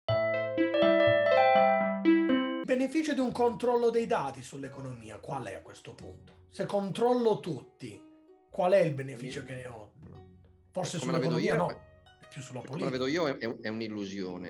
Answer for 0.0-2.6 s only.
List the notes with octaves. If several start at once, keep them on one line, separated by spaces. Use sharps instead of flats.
A2 E5
C5
E4
D5
G3 E5
D5
A2
E5
C5
G5
G3 E5
G3
E4
C4 C5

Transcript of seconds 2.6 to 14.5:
beneficio di un controllo dei dati sull'economia qual è a questo punto? Se controllo tutti, qual è il beneficio che ne ho? Forse come sull'economia no, è più sulla politica. Come la vedo io è, è un'illusione,